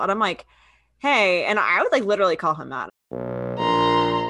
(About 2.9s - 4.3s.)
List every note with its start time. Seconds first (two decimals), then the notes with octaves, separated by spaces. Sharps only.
3.12 B1
3.59 A#1 A#5 C6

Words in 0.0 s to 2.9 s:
And I'm like, hey, and I would like literally call him out.